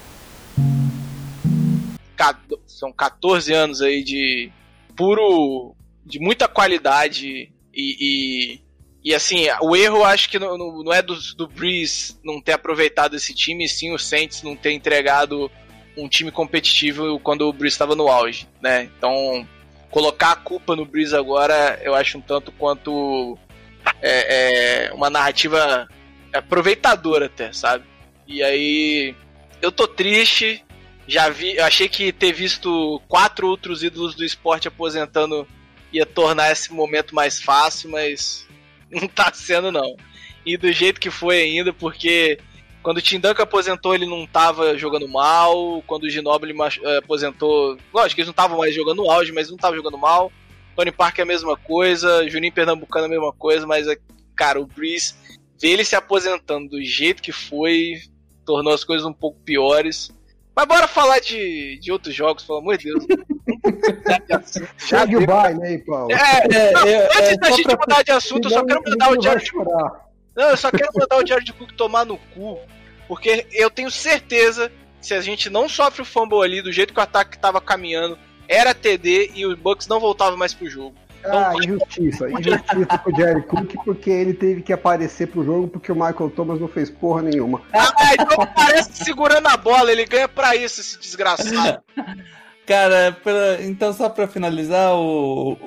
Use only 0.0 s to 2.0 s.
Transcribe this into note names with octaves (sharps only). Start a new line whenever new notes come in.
C#3 A#3 C#4
D#3 F#3 A#3